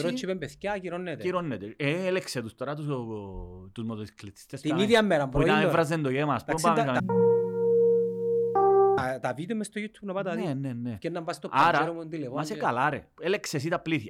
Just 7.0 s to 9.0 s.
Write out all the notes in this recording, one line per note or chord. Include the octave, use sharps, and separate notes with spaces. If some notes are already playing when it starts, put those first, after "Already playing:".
Already playing: A#2 F#3
A#4
G4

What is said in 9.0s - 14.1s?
κάμε. τα- τα βίντεο μες στο YouTube να πάτε να Ναι, δει. ναι, ναι. Και να πας στο Άρα, παντζέρο μου τηλεφώνο. μα σε και- καλά ρε. Έλεξε εσύ τα πλήθη.